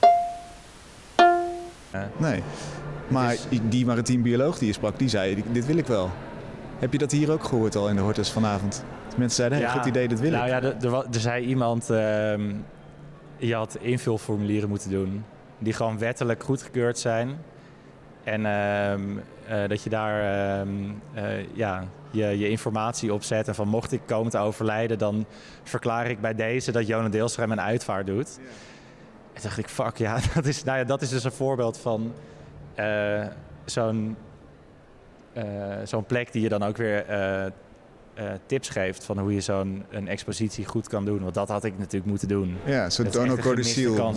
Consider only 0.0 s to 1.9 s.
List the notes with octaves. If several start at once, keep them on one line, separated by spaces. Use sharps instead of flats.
F5
F4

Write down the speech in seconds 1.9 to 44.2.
nee, maar is- die maritiem bioloog die je sprak, die zei, dit wil ik wel. Heb je dat hier ook gehoord al in de Hortus vanavond? Dat mensen zeiden, hey, goed idee, dit wil nou ik. ja, er, er, er zei iemand, ehm, je had invulformulieren moeten doen. Die gewoon wettelijk goedgekeurd zijn. En ehm, eh, dat je daar ehm, eh, ja, je, je informatie op zet. En van mocht ik komen te overlijden, dan verklaar ik bij deze dat Jonah Deelstra mijn uitvaart doet. En dacht ik, fuck ja, dat is, nou ja, dat is dus een voorbeeld van eh, zo'n zo'n plek die je dan ook weer eh, tips geeft van hoe je zo'n een expositie goed kan doen. Want dat had ik natuurlijk moeten doen. Ja, zo'n Codicil, kans.